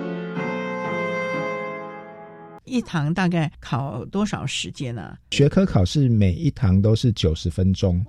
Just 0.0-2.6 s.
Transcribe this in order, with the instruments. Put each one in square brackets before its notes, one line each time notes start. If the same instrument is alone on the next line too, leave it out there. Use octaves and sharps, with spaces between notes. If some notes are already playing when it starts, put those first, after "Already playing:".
Already playing: [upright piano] F3 A3 C#4 [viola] F#4
[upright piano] B2 F#3 A3 [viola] C5
[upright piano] A2 F3 G#3
E3 G#3 C#4